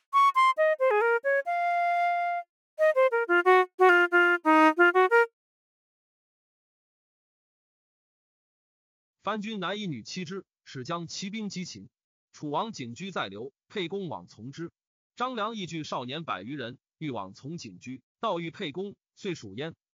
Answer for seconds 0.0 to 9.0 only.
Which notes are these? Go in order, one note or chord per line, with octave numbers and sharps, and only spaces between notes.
C#6
C6
D#5
C5
G#4
A#4
C#5
F5
D#5
C5
A#4
F4
F#4
F#4
F4
F4
D#4
F4
F#4
A#4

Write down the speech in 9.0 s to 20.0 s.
番军乃以女妻之，使将骑兵击秦。楚王景居在留，沛公往从之。张良亦聚少年百余人。欲往从景居，道遇沛公，遂属焉。